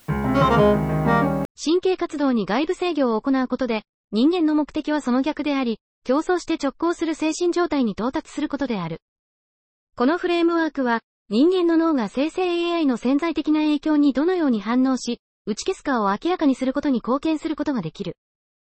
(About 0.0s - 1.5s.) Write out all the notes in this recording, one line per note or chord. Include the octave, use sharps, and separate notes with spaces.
C#2
C3
C#4
C#2 C4
A#3
C#2 G#3
D#3
D#3
G3 A#3
C#4